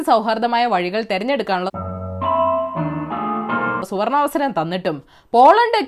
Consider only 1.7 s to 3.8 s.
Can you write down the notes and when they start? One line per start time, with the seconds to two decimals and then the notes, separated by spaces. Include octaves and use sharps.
1.74 F#2
2.22 C4 E5 A5 B5
2.75 D#2 D#3 D4
3.10 A3 F4 G4 G#4
3.49 B1 G3 A#3 D#4 C5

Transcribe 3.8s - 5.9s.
സുവർണാവസരം തന്നിട്ടും പോളണ്ട്